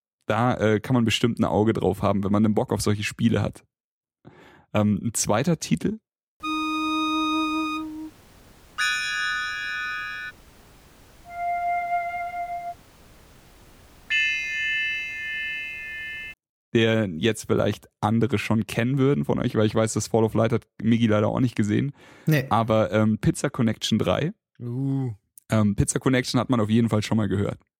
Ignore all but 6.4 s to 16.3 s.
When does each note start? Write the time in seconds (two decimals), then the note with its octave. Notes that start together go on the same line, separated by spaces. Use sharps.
6.43 D#4 D#6
8.78 D#6 F#6 G#6 A6 D7 D#7
11.26 F5
14.10 A6 C7 D#7 E7 F#7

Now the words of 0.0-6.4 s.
da äh, kann man bestimmt ein Auge drauf haben, wenn man den Bock auf solche Spiele hat. Ähm, ein zweiter Titel,